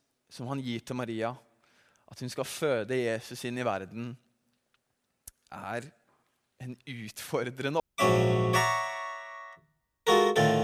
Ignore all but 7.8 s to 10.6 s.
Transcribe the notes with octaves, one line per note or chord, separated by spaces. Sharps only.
A#1 G#2 F#3 C#4 E5 D6
C#5 D5 E5 F#5 A#5 C#6
G#3 F4 F#4 A4 A#4
A2 D3 D#3 F4 A4